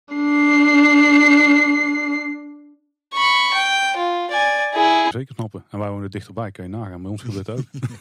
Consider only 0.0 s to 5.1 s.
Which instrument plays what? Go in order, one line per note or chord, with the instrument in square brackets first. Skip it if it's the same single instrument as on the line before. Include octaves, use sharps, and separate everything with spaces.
[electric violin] D4 C7
[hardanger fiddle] B5 C#6
G5
F4
D5 G#5
E4 G#4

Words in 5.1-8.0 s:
zeker snappen. En wij wonen dichterbij, kan je nagaan. Bij ons gebeurt het ook.